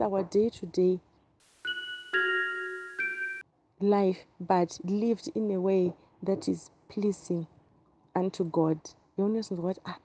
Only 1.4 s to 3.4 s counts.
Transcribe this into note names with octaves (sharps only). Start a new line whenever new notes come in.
F#6 F#7
F#4 F6 G#6 A#6 F7
G6 D7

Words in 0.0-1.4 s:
our day to day